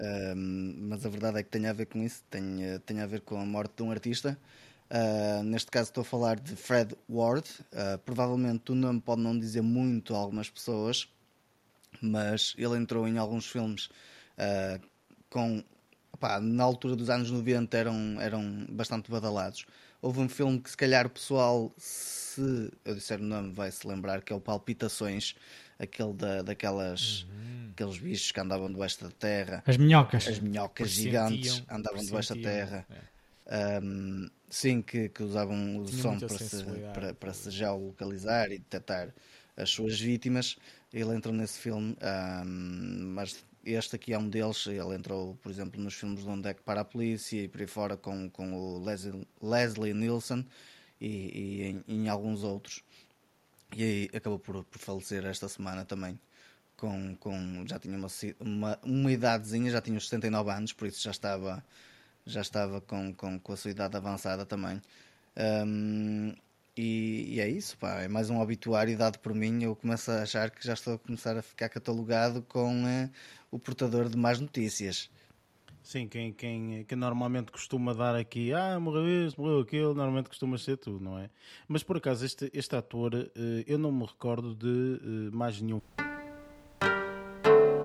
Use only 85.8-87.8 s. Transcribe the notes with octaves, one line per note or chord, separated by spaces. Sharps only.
D4
G3 G4 A#4
D3 F#3 A3 C4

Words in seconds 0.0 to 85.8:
Ahm, mas a verdade é que tem a ver com isso, tem, eh, tem a ver com a morte de um artista. Ah, neste caso estou a falar de Fred Ward. Ah, provavelmente o nome pode não dizer muito a algumas pessoas, mas ele entrou em alguns filmes ah, com. opá, na altura dos anos 90 eram, eram bastante badalados. Houve um filme que se calhar o pessoal, se eu disser o nome, vai se lembrar, que é o Palpitações, aquele da, daquelas aqueles bichos que andavam debaixo da terra, As minhocas. as minhocas gigantes andavam debaixo da terra. é. Um, sim, que, que usavam o som para se, para, para se geolocalizar e detectar as suas vítimas. Ele entrou nesse filme, um, mas este aqui é um deles. Ele entrou, por exemplo, nos filmes de Onde é que para a Polícia e por aí fora com, com o Leslie, Leslie Nielsen e, e em, em alguns outros. E aí acabou por, por falecer esta semana também. Com, com, já tinha uma, uma, uma idadezinha, já tinha os 79 anos, por isso já estava, já estava com, com, com a sua idade avançada também. Ahm, e, e é isso, pá, é mais um obituário dado por mim. Eu começo a achar que já estou a começar a ficar catalogado com eh, o portador de más notícias. Sim, quem, quem, quem normalmente costuma dar aqui, ah, morreu este, morreu aquele, normalmente costuma ser tu, não é? Mas por acaso, este, este ator, eh, eu não me recordo de eh, mais nenhum